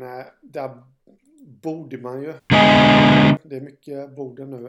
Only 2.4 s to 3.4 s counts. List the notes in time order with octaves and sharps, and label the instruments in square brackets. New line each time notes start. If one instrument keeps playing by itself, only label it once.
[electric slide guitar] D3 G#3 B3 D#5 G#5